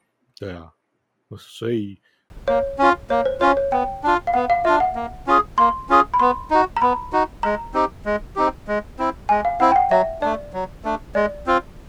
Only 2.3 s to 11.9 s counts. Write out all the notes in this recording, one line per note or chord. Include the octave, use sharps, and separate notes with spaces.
A#3 C#5
C#4 F4
A#3 C#5
C5
C#4 F4 C#5
C#5
B3 G5
D4 F4
F5
B3 F#5
F5
D4 F4 E5
F#5
A#3
C#4 F4 G#4
A#3 C6
C#4 F4 G#4
B5
B3 C6
D#4 F#4
A#5
B3 B5
D#4 F#4
G#3 A#5
C4 D#4 G4
G#3
C4 D#4 G4
G#3
C4 E4
G#3 G#5
F5
C4 E4 F#5
G5
F#5
F#3 E5
A3 D4 D5
F#3
A3 D4
G#3 D5
C4 F4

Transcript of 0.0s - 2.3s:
对啊，所以